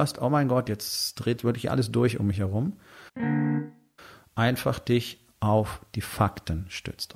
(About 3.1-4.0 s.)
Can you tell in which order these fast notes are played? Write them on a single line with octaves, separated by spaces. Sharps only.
C4 A#3 D3